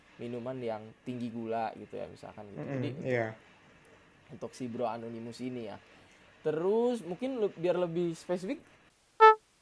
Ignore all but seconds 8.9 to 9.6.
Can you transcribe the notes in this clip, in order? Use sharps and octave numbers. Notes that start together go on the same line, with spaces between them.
A4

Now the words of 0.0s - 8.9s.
minuman yang tinggi gula gitu ya misalkan gitu mm jadi yeah. untuk si bro anonimus ini ya terus mungkin le biar lebih spesifik